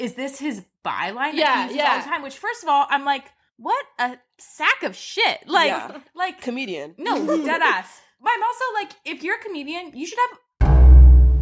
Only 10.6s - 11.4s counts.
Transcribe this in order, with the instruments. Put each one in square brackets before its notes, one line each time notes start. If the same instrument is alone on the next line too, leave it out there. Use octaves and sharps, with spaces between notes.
[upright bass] B1 D3